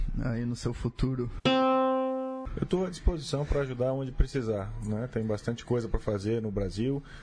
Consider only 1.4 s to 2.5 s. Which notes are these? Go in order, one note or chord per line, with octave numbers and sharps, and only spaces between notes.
C4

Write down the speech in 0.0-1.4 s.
aí no seu futuro?